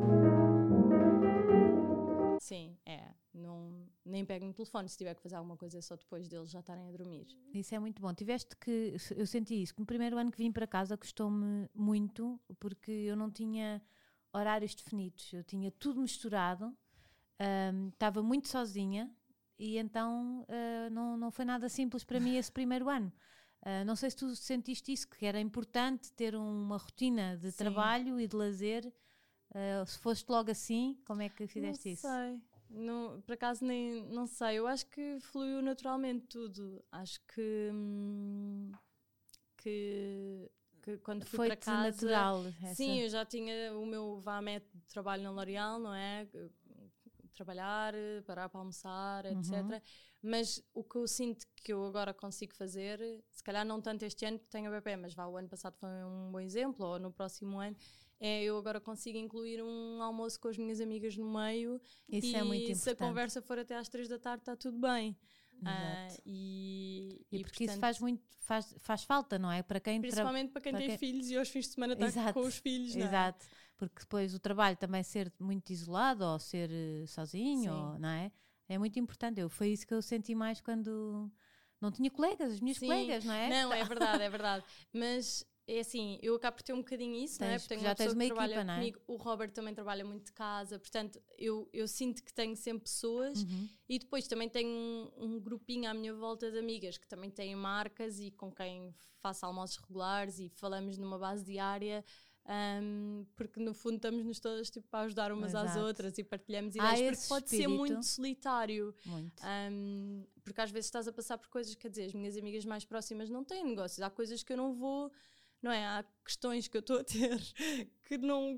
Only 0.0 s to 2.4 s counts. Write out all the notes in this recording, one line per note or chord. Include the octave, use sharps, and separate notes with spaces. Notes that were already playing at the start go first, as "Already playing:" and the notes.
Already playing: A#2 G#3
E4
D#4
E4
G#2 G3 A#3
D#4
E4
G4
G4
G#4
G2 G3 A#3 G4
E4
D#4
D#4
D#4
G4